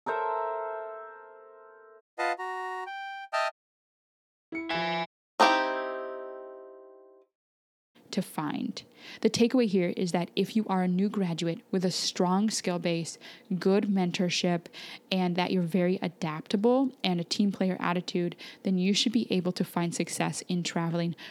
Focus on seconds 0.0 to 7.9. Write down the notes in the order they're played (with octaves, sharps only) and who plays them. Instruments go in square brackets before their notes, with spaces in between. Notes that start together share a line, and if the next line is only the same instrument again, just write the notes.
[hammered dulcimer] A4 A#4 C5 E5
[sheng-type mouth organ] F4 B4 D#5 F5 F#5 A5
F#4 A#5
G5
D#5 E5 G5 A5 D#6 F6
[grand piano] E4 C#7
[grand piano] F3 E7 [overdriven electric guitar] E5 G#5
[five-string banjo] C4 D#4 E4 G4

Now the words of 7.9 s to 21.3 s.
to find. The takeaway here is that if you are a new graduate with a strong skill base, good mentorship, and that you're very adaptable and a team player attitude, then you should be able to find success in traveling